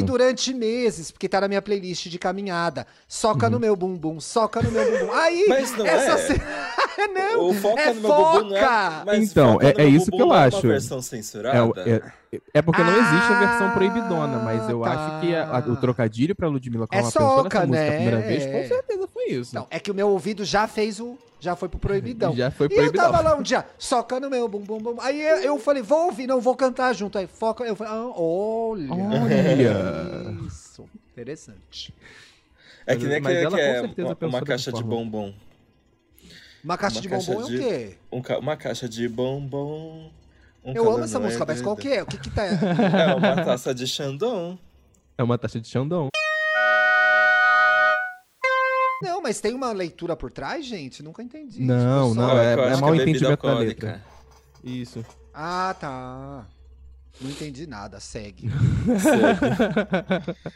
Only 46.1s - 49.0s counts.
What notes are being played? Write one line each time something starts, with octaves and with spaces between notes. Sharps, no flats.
D#5
F#5
C5 C6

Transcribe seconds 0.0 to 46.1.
durante meses, porque tá na minha playlist de caminhada. Soca uhum. no meu bumbum, soca no meu bumbum. Aí, Mas não essa é. não, o foca é no meu foca. Bumbum não é, então, é, é isso que eu acho. É uma versão censurada? É, é, é porque ah, não existe a versão proibidona, mas eu tá. acho que a, a, o trocadilho pra Ludmilla com é uma soca, nessa né? música a primeira vez, com certeza foi isso. Não, é que o meu ouvido já fez o já foi pro proibidão. Já foi proibidão. E eu tava lá um dia, soca no meu bum bum bum. Aí eu, eu falei, vou ouvir, não vou cantar junto. Aí foca, eu falei, ah, olha. Olha. Isso, interessante. É que nem que, que é uma, uma caixa de bombom. Uma caixa uma de bombom é o quê? Um, uma caixa de bombom. Um eu amo essa música, mas qual que é? O que que tá... é uma taça de Xandão. É uma taxa de Xandão.